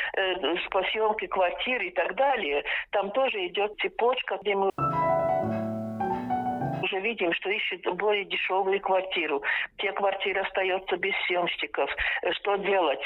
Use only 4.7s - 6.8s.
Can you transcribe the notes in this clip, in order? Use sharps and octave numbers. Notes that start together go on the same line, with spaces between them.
C#3 E3 E6
B5
E5
F#5
E5
F#5
A2 F#3
B2 F#3 G5
A5
F#5
F#5
C#3 E3 G5